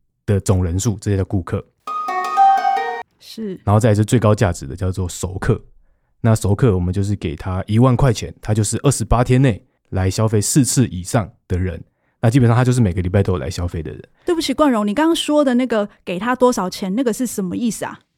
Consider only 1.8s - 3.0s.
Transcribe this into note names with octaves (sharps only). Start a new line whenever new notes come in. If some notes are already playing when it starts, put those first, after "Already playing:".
D#6
F#4
D#6
G5
F#5
A#4